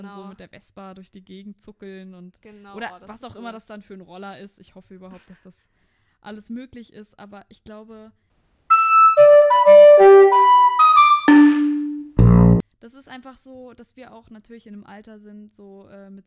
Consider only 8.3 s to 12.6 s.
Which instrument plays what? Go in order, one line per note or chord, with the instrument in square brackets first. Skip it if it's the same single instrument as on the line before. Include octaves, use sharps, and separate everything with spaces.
[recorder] E6
D5
B5
D5
G4
B5
D#6
D6
[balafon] D4
[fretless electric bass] A#1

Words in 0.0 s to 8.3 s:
dann so genau. mit der Vespa durch die Gegend zuckeln und genau, oder oh, was auch cool. immer das dann für ein Roller ist. Ich hoffe überhaupt, dass das alles möglich ist. Aber ich glaube,